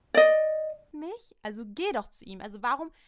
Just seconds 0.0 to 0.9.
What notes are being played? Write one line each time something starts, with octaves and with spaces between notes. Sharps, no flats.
D5 D#5